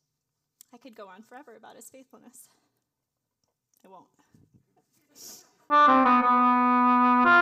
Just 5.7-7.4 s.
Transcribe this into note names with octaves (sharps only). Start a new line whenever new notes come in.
D4
C4
B3
B3
F4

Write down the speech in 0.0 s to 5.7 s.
I could go on forever about His faithfulness. I won't.